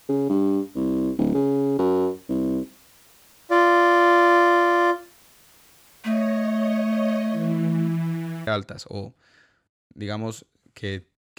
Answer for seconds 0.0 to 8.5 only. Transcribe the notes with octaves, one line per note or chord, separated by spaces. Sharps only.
C#3
G2
C2
D1
C#3
F#2
C2
F4 D5
A3 C#5 D#5
E3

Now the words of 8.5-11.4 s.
altas o digamos, que,